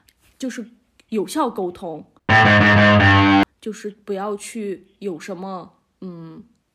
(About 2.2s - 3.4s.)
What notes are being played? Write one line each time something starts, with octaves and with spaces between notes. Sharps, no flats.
A2
G#2
G#2
G#2
G2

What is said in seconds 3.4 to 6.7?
就是不要去有什么嗯